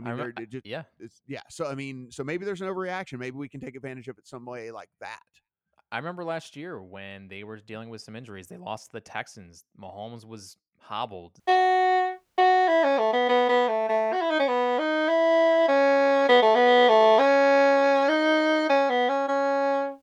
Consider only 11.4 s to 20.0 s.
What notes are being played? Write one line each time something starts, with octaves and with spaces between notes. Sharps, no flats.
F#4
F#4
E4
C#4
A3
B3
B3
B3
A3
A3
F#4
E4
D#4
C#4
B3
D#4
E4
C#4
B3
A3
B3
A3
C#4
D#4
C#4
B3
C#4
C#4